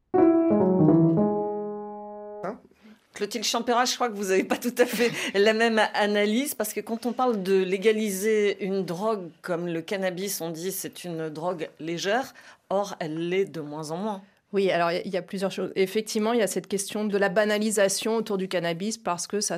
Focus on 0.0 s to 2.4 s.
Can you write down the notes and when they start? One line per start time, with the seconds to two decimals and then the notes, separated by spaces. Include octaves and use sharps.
0.14 F#4
0.18 E4
0.50 G#3
0.60 F#3
0.79 D#3
0.88 E3
1.17 G#3